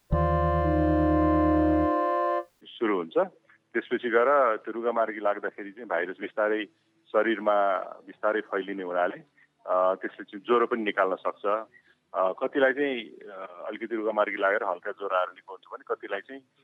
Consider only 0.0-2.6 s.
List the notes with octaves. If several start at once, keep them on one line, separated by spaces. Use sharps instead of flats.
D#2 D#3 E3 F4 C5 D5
D#4